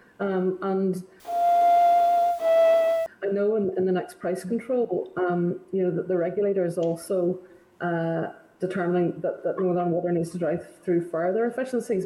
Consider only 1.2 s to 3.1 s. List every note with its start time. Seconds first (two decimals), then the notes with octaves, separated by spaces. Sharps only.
1.30 F5
2.41 E5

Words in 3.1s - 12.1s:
I know in, in the next price control, um, you know, that the regulator is also uh, determining that, that Northern Water needs to drive through further efficiencies.